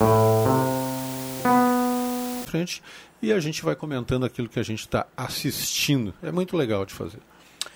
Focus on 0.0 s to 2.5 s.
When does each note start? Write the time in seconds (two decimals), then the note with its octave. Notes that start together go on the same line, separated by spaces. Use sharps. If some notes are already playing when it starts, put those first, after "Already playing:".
0.01 A2
0.46 C3
1.45 B3